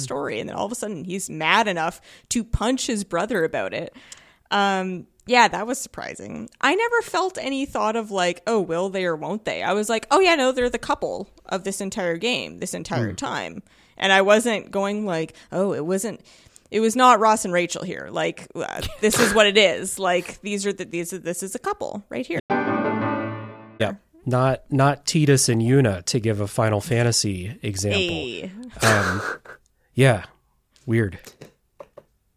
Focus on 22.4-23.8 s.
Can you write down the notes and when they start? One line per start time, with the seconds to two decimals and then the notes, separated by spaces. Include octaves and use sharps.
22.50 G3 B3 D4 G5
22.67 A2
22.84 A3 D4
23.01 A2